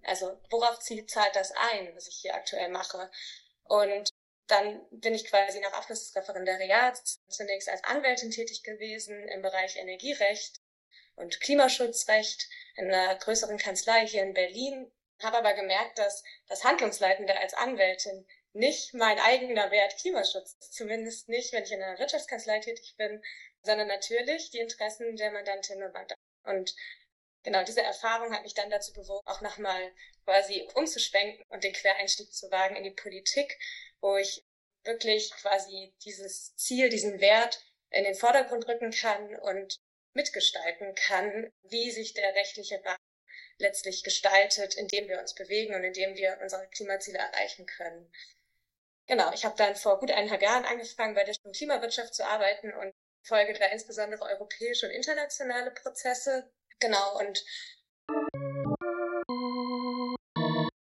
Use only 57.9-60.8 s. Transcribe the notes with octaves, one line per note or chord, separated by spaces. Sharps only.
D4 D#4 A4 E5
C#3 C#5
B2 D3 G#3 D4
F4 D5
B3 C6
D#3 E3 A#3 B5 C#6 A6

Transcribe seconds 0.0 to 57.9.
Also worauf zahlt das ein, was ich hier aktuell mache? Und dann bin ich quasi nach Abschluss des Referendariats zunächst als Anwältin tätig gewesen im Bereich Energierecht und Klimaschutzrecht in einer größeren Kanzlei hier in Berlin, habe aber gemerkt, dass das Handlungsleitende als Anwältin nicht mein eigener Wert Klimaschutz zumindest nicht, wenn ich in einer Wirtschaftskanzlei tätig bin, sondern natürlich die Interessen der Mandantinnen und Mandanten. Und genau diese Erfahrung hat mich dann dazu bewogen, auch nochmal quasi umzuschwenken und den Quereinstieg zu wagen in die Politik, wo ich wirklich quasi dieses Ziel, diesen Wert in den Vordergrund rücken kann und mitgestalten kann, wie sich der rechtliche Rahmen letztlich gestaltet, indem wir uns bewegen und indem wir unsere Klimaziele erreichen können. Genau, ich habe dann vor gut eineinhalb Jahren angefangen, bei der Klimawirtschaft zu arbeiten und folge da insbesondere europäische und internationale Prozesse. Genau, und